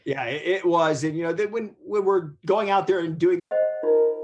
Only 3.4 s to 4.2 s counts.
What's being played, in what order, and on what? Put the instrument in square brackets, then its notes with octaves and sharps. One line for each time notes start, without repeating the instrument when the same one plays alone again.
[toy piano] C5 D#5 F#5
[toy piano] D#4 F4 [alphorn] A#4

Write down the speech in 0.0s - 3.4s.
Yeah, it, was, and you know, that when when we're going out there and doing